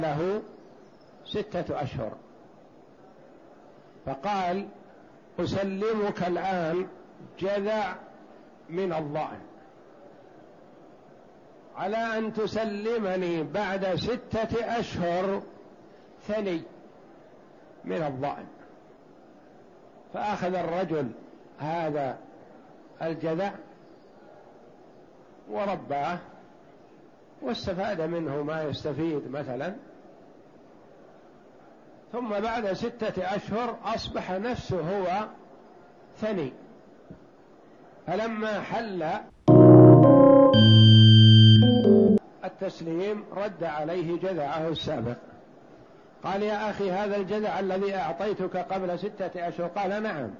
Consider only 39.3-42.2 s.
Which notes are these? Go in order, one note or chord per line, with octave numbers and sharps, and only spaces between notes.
B2 D#3 F#3 D#4 F4
C#4 C5
A2 G6
B3
G3 A3